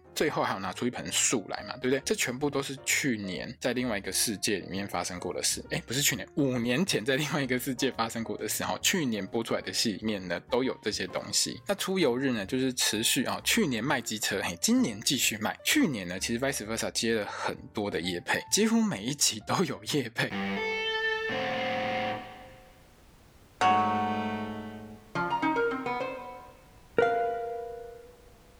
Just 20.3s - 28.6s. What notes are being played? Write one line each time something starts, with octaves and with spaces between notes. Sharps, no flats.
G2
A4
A2 C4
G#2 F#3 A3
F3
A#5
D#4
A#4
C4
B3
C5
A#4 B4 F5